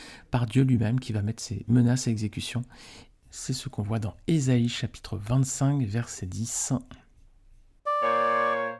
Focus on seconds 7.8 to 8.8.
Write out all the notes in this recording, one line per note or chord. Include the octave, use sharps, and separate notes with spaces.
D5
A#2 C5 C#5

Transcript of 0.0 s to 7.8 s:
par Dieu lui-même qui va mettre ses menaces à exécution c'est ce qu'on voit dans Ésaïe chapitre 25 verset 10.